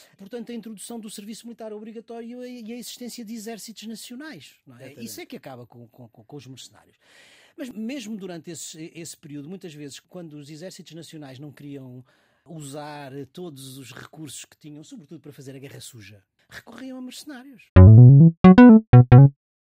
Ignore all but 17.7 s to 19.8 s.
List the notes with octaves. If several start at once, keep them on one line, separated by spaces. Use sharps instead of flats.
F#2
A2
B2
C#3
E3
F#3
B3
A3
B2
B2
C#3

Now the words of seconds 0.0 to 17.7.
Portanto, a introdução do serviço militar obrigatório e a existência de exércitos nacionais. Não é? Isso é que acaba com, com, com, os mercenários. Mas mesmo durante esse, esse período, muitas vezes, quando os exércitos nacionais não queriam usar todos os recursos que tinham, sobretudo para fazer a guerra suja, recorriam a mercenários,